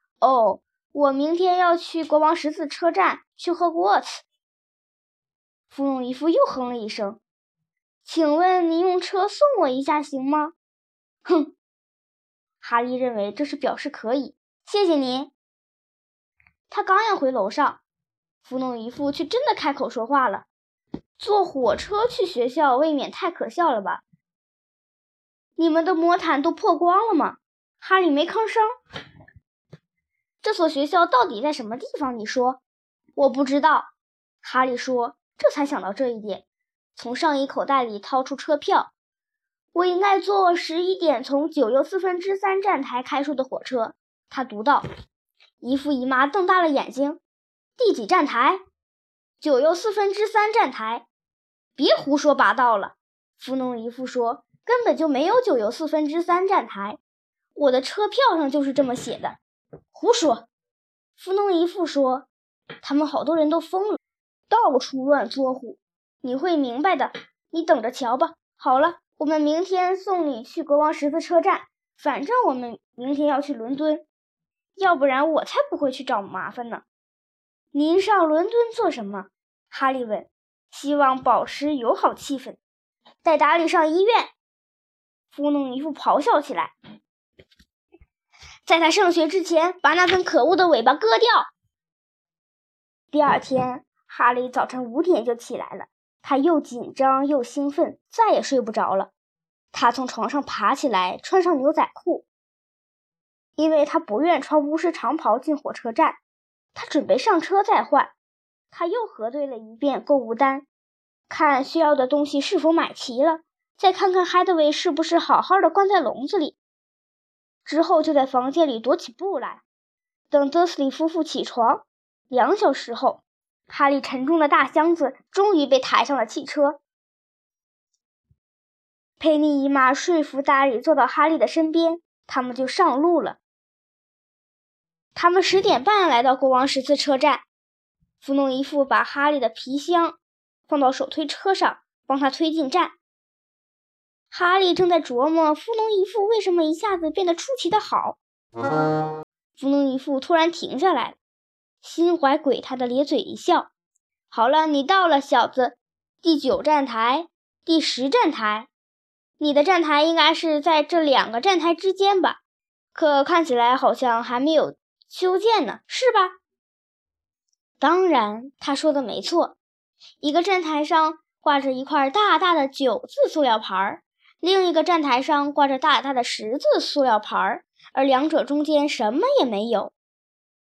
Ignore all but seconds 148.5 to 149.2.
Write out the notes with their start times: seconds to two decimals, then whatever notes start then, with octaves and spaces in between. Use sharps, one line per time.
148.55 A#2
148.62 C#4
148.69 D#3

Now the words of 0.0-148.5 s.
哦，我明天要去国王十字车站去喝沃茨。弗农姨父又哼了一声，请问您用车送我一下行吗？哼，哈利认为这是表示可以。谢谢您。他刚要回楼上，弗农姨父却真的开口说话了：“坐火车去学校未免太可笑了吧？”你们的魔毯都破光了吗？哈利没吭声。这所学校到底在什么地方？你说，我不知道。哈利说，这才想到这一点，从上衣口袋里掏出车票。我应该坐十一点从九又四分之三站台开出的火车。他读道。姨父姨妈瞪大了眼睛。第几站台？九又四分之三站台。别胡说八道了。弗农姨父说。根本就没有九又四分之三站台，我的车票上就是这么写的。胡说！弗农姨父说：“他们好多人都疯了，到处乱作呼。你会明白的，你等着瞧吧。”好了，我们明天送你去国王十字车站。反正我们明天要去伦敦，要不然我才不会去找麻烦呢。您上伦敦做什么？哈利问。希望保持友好气氛，带达里上医院。糊弄姨父咆哮起来，在他上学之前，把那根可恶的尾巴割掉。第二天，哈利早晨五点就起来了，他又紧张又兴奋，再也睡不着了。他从床上爬起来，穿上牛仔裤，因为他不愿穿巫师长袍进火车站。他准备上车再换。他又核对了一遍购物单，看需要的东西是否买齐了。再看看哈德维是不是好好的关在笼子里，之后就在房间里踱起步来。等德斯里夫妇起床，两小时后，哈利沉重的大箱子终于被抬上了汽车。佩妮姨妈说服达里坐到哈利的身边，他们就上路了。他们十点半来到国王十字车站，弗农姨父把哈利的皮箱放到手推车上，帮他推进站。哈利正在琢磨弗农姨父为什么一下子变得出奇的好。